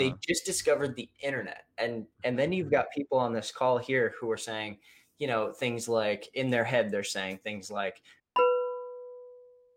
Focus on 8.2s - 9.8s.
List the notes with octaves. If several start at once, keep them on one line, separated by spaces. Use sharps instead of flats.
B4 B5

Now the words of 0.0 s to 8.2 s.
They just discovered the internet, and and then you've got people on this call here who are saying, you know, things like in their head they're saying things like,